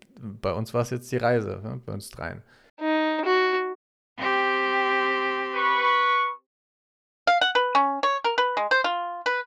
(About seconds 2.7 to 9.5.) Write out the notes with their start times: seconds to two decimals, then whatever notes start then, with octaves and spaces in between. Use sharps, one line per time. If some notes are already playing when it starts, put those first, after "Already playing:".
2.80 D#4
3.25 F#4
4.18 C4 G4
5.54 B4 C#6
7.27 F5
7.41 F#5
7.55 B4
7.75 C#4
8.03 C#5
8.24 A#4
8.38 B4
8.57 G#3
8.71 C5
8.84 F4
9.26 B4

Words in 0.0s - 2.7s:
bei uns war es jetzt die Reise, ne, bei uns dreien.